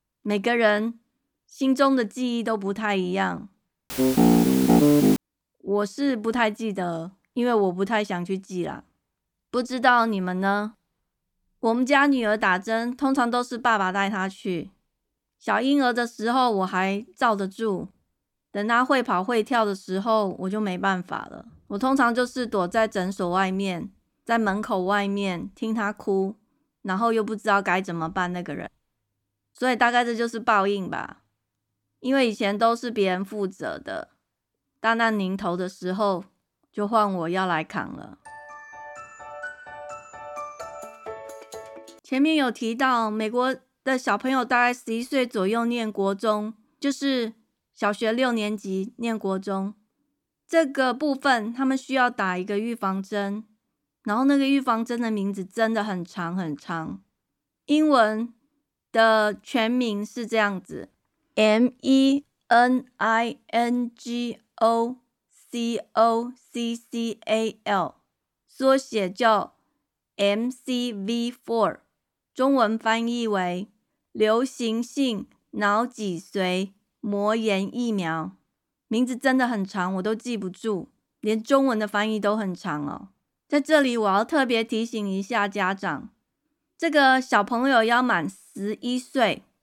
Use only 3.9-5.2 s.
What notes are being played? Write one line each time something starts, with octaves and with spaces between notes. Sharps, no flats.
C3
A#1
C2
A#1
D3
G#1